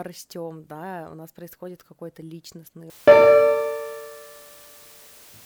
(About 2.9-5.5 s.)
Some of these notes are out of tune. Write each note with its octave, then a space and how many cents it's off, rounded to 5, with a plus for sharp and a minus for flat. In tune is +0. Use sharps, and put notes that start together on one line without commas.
A4 +45 D5 -10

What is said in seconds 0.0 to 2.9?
растем, да, у нас происходит какой-то личностный